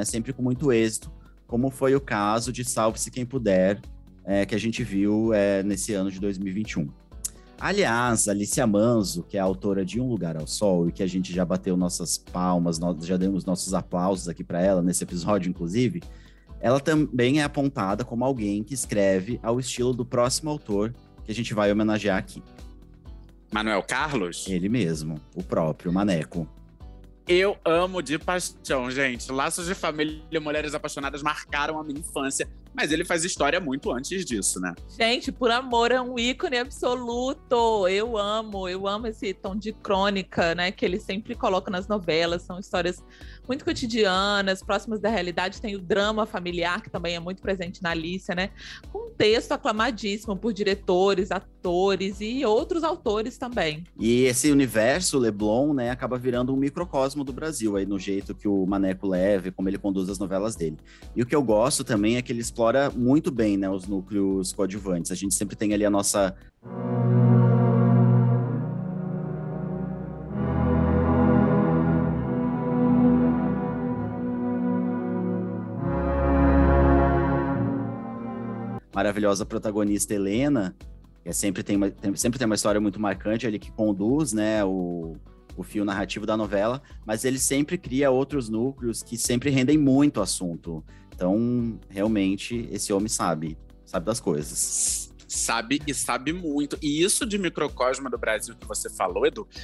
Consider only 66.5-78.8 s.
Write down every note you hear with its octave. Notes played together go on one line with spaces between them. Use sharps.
B2 F#3 A#3
C2 C3 D#3 F#3
E2 C3 E3 G#3
D2 C3 E3 G3 B3
A2 F#3 B3
C#2 C#3 F3
A#2 G3 C4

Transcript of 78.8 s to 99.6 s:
maravilhosa protagonista Helena, que é sempre, tem uma, tem, sempre tem uma história muito marcante ali que conduz né, o, o fio narrativo da novela, mas ele sempre cria outros núcleos que sempre rendem muito assunto. Então, realmente, esse homem sabe, sabe das coisas sabe e sabe muito. E isso de microcosmo do Brasil que você falou, Edu,